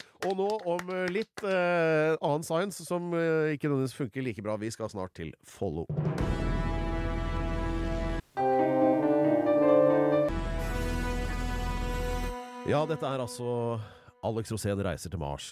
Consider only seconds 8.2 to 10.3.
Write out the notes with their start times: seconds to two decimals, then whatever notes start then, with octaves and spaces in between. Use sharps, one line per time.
8.37 C3 G4
8.59 D#4
8.67 C3
8.81 D#4
8.96 D3
9.02 D4
9.24 A#2 D#4
9.46 D5
9.54 D3
9.62 C5
9.68 D5
9.83 D3
9.90 D#4
10.12 D5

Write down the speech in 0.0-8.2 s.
Og nå om eh, litt eh, annen science som eh, ikke nødvendigvis funker like bra. Vi skal snart til Follo.